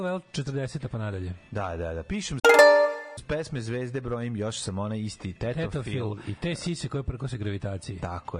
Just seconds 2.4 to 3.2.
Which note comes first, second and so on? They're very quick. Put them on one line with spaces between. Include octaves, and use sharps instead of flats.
A#4 G#4 D4 D5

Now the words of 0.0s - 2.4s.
Welch 40 pa nadalje. Da, da, da. Pišem